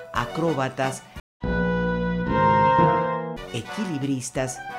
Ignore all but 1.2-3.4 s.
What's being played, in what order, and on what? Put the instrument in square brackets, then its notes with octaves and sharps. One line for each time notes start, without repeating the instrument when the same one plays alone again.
[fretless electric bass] A#1 [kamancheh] B4
[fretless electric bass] G#1 C#2 [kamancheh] A#4 C5
[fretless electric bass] E3 A#3